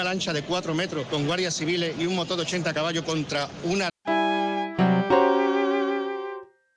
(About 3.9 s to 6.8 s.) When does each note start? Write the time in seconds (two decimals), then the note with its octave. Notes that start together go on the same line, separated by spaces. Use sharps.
4.07 G3 E4 G#5
4.79 C3 F#3 G3 G4
5.10 C#4 F#4 C5 C#5 A#5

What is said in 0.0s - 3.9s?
lancha de 4 metros con guardias civiles y un motor de 80 caballos contra una